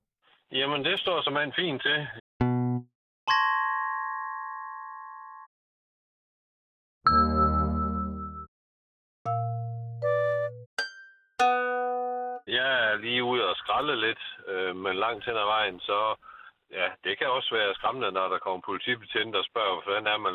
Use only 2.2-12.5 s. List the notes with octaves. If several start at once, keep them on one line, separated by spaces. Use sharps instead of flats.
B2
A5 C6 C#6 G#6 A#6
D#2 G3 E6
A#2 F5 E6
B4 D5
G6
B3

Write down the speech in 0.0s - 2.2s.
Jamen, det står som en fint til.